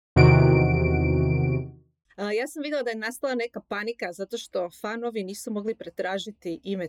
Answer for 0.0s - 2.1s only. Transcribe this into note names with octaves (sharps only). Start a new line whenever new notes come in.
E2 C3 D#3 F#4 D7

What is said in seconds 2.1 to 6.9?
ja sam vidjela da je nastala neka panika zato što fanovi nisu mogli pretražiti ime